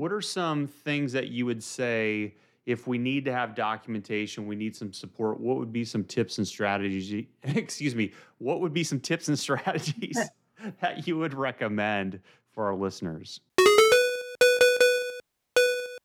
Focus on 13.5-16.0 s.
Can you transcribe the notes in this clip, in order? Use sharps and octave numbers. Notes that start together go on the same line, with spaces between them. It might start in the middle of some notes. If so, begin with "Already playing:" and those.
F#4
G#4
A4
B4
B4
B4
B4
B4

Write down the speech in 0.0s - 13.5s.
What are some things that you would say? If we need to have documentation, we need some support, what would be some tips and strategies? Excuse me, what would be some tips and strategies that you would recommend for our listeners?